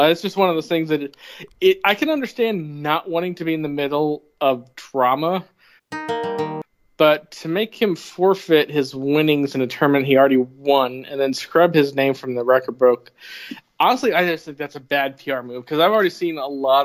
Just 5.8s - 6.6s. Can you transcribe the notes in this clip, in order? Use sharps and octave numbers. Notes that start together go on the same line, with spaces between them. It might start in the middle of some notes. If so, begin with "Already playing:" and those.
D#4
A#3
G3
D#3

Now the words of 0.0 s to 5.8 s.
It's just one of those things that it, it, I can understand not wanting to be in the middle of drama,